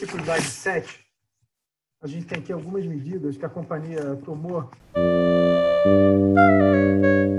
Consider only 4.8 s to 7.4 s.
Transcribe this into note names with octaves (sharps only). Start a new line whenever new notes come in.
F2 D5
G2
F5
E5
D5
C#5
C#5